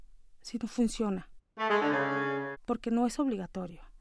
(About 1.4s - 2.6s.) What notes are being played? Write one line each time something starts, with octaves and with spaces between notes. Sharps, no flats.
A3
G#3
D3
C#3